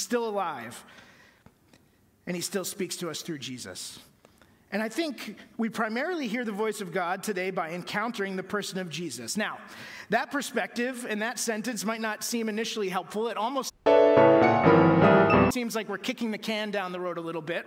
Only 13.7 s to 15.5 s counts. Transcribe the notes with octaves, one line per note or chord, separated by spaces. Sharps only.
D4 A4 B4 C#5 D5 E5
A2 C#3 B4 C#5 E5 A5
A#2 F#5 C#7
G#1 E3 F3 C#4 A#4 B5
A1 G3 G#4 E5 D#6
F2 B2 G3 G#4 D#6 E7